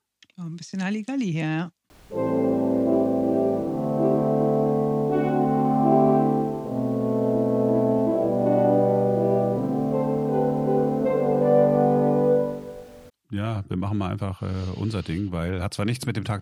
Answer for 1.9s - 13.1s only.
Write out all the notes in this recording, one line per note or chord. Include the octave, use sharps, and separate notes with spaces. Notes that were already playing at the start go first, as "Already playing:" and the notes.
A2 E3 G3 C4 A4 C5
E4 G4
E4 G4
D3 A3 C4
E4 G4
E4
D3 A3 C4 D4 F#4
E4 G4
B2 A3 C4
E4
E4
B2 G3 B3 E4
D4 F#4
E4 G4
D3 A3 C4
A4 C5
G4 B4
G4 B4
D3 G3 B3 A4 C5
B4 D5
B4 D5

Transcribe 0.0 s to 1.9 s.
Oh, ein bisschen Halligalli hier, ja